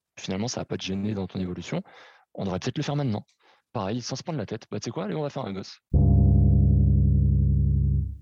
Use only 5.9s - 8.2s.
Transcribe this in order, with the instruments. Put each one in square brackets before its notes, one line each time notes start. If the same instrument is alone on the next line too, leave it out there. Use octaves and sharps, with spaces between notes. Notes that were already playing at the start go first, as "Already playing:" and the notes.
[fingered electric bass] C#2 G2